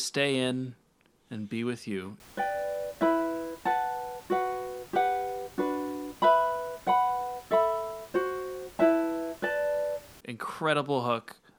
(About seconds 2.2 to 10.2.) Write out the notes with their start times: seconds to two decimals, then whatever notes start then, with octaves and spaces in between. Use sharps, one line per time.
2.37 B4 D5 G5
3.01 E4 B4 E5 B5
3.65 B4 F#5 A5
4.30 F#4 B4 F#5
4.93 G4 B4 F#5
5.58 D4 F#4 B4
6.22 B4 E5 B5
6.87 B4 F#5 B5
7.51 A4 E5 B5
8.14 F#4 C5 F#5
8.79 E4 B4 E5 A5
9.42 B4 D5 A5